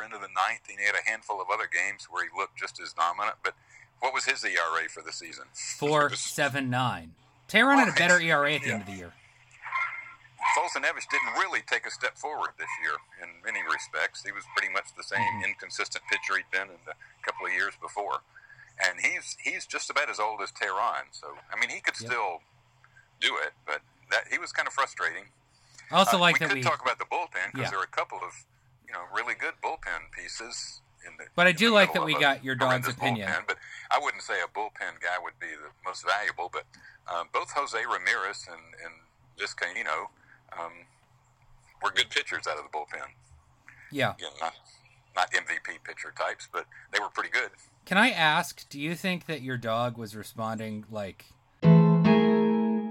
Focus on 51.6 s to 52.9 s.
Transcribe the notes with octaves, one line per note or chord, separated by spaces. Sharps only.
E3 A3 G#4 A4 B4 C5
A3 E4 G#4 A#4 G#5